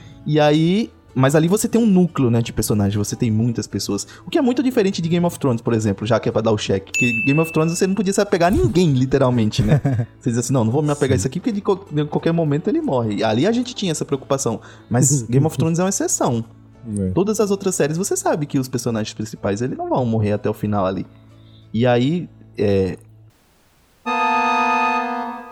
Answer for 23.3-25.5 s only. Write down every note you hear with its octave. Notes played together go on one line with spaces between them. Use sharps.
A#3 B3 A5 D#6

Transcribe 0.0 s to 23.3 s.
E aí. Mas ali você tem um núcleo, né, de personagens, você tem muitas pessoas. O que é muito diferente de Game of Thrones, por exemplo, já que é pra dar o cheque. Que Game of Thrones você não podia se apegar a ninguém, literalmente, né? Você diz assim, não, não vou me apegar a isso aqui porque de, co- de qualquer momento ele morre. Ali a gente tinha essa preocupação. Mas Game of Thrones é uma exceção. É. Todas as outras séries você sabe que os personagens principais eles não vão morrer até o final ali. E aí, é,